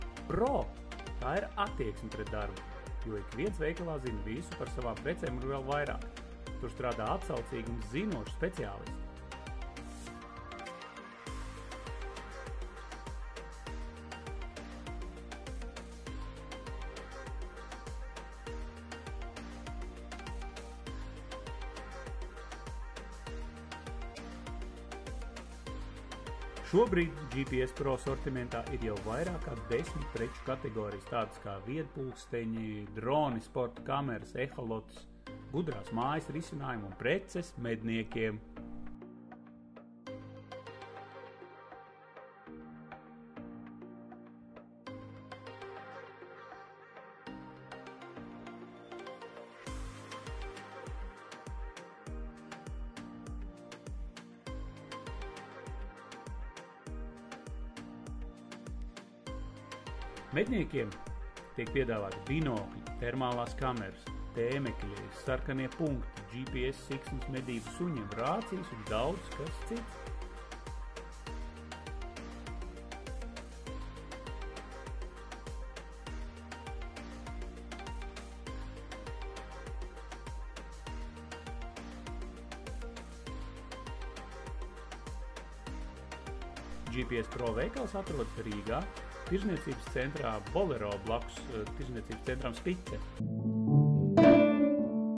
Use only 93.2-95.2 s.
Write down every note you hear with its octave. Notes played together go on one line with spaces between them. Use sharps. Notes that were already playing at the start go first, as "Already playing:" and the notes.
Already playing: A2 E3
A3
D3
G2
E4
A3 D4
C#4
A3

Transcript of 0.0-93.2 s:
Pro tā ir attieksme pret darbu, jo ik viens veikalā zina visu par savām precēm un vēl vairāk. Tur strādā atsaucīgi un zinoši speciālisti. Šobrīd GPS Pro sortimentā ir jau vairāk kā desmit preču kategorijas, tādas kā viedpulksteņi, droni, sporta kameras, eholots, gudrās mājas risinājumi un preces medniekiem. Medniekiem tiek piedāvāti binokļi, termālās kameras, tēmekļi, sarkanie punkti, GPS siksnas medību suņiem, rācijas un daudz kas cits. GPS Pro veikals atrodas Rīgā, Tirzniecības centrā Bolero blakus eh, Tirzniecības centram Spice,